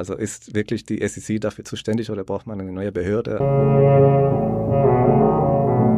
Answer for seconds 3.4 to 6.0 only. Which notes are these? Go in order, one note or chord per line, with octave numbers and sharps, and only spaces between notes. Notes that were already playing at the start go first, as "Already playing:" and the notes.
Already playing: A1 C#3
A2 F#3 A3 C#4
A1
A2 F#3 A3 C#4
A1 C#3
B2
A2 C#3 F#3 A3 C#4
D#3
A1 C#3
B2
A2 F#3 A3 C#4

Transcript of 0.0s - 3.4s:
Also ist wirklich die SEC dafür zuständig oder braucht man eine neue Behörde?